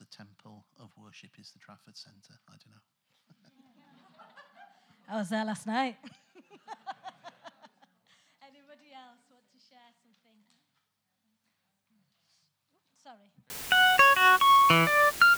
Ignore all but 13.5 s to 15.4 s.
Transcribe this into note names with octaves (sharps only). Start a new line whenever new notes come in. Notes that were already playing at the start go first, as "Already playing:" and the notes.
F#5
C#5
F#4
C#6
E3
D5
F6